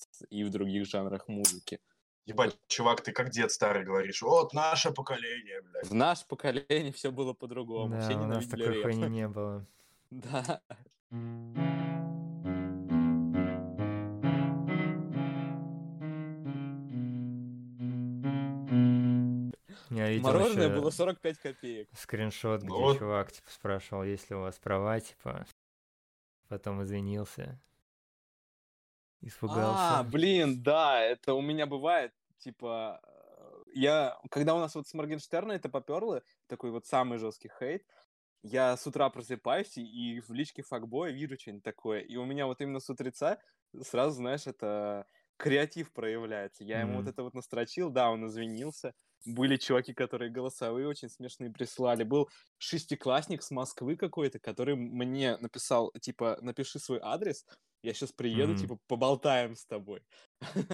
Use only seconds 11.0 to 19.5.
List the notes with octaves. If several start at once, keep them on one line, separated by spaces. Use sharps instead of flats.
A#2
C#3 E3
F#2
E2
F#2
G#2
C#3 E3
D#3 F#3
C#3 E3
D#3
C#3
B2
B2
C#3
B2